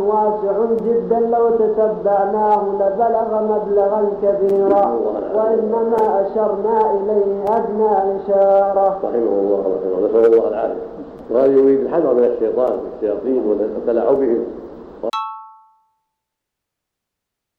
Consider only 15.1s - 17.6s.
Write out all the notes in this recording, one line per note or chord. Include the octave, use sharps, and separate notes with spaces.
A5 C#6 E6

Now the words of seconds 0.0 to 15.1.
واسع جدا لو تتبعناه لبلغ مبلغا كبيرا. وإنما أشرنا إليه أدنى إشارة. رحمه الله رحمه الله نسال الله العافيه. وهذا يريد الحذر من الشيطان والشياطين والتلاعب بهم